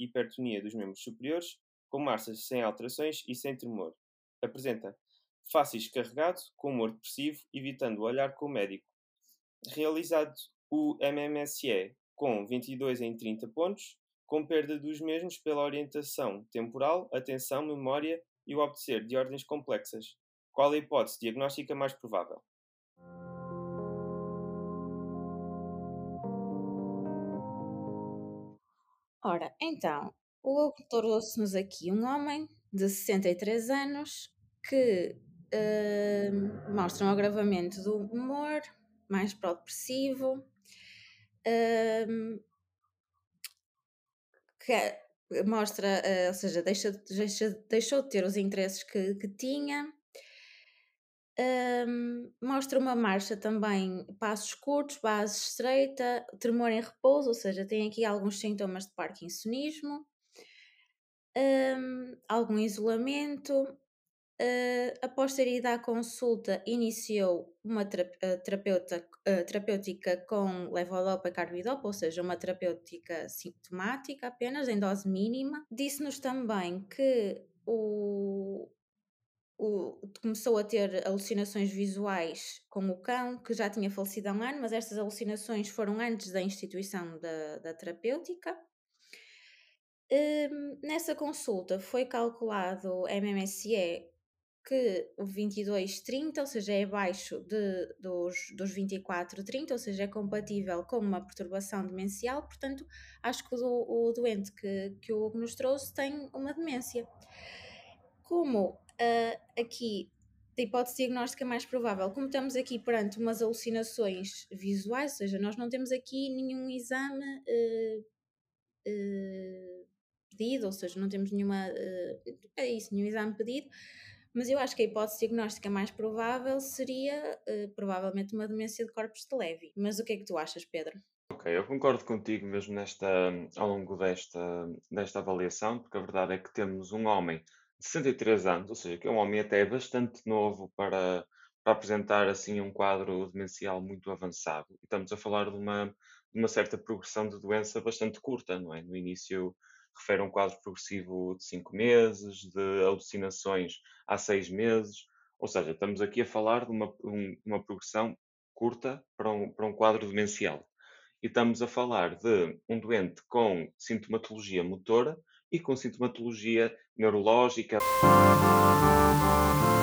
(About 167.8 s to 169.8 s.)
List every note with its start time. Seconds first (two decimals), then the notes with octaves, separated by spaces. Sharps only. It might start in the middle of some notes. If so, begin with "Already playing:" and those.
Already playing: C5
168.02 G2 D3 F3 C4
168.41 G2 D3 F3 C4 A4
168.80 D2 D3 G3
169.20 D2 D3 G3 C5
169.60 A2 F3 C4